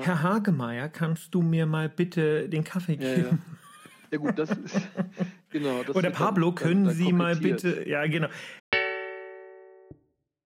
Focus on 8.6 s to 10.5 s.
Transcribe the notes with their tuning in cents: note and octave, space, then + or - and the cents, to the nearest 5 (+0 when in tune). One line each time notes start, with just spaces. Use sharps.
F#4 +35 A4 +20 D5 -45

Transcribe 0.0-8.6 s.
Herr Hagemeier, kannst du mir mal bitte den Kaffee geben? Ja, ja. ja gut, das ist genau. Oder Pablo, können dann, dann Sie mal bitte? Ja, genau.